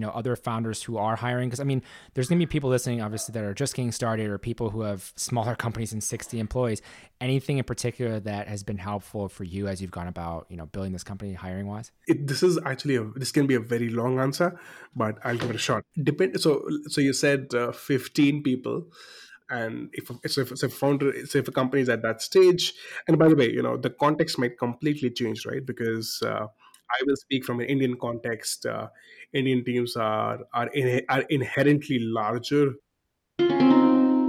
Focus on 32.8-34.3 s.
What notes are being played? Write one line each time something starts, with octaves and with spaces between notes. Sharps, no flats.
F4
C#4
C4
D#4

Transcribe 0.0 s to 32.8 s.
know, other founders who are hiring? Because I mean, there's going to be people listening, obviously, that are just getting started or people who have smaller companies and 60 employees. Anything in particular that has been helpful for you as you've gone about, you know, building this company hiring wise? it, this is actually a this can be a very long answer but i'll give it a shot depend so so you said uh, 15 people and if so if, so if a founder so if a company is at that stage and by the way you know the context might completely change right because uh, I will speak from an Indian context. Uh, Indian teams are are, in, are inherently larger